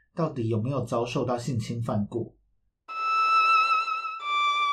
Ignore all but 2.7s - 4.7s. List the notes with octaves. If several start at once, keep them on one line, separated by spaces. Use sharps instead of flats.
E6
D6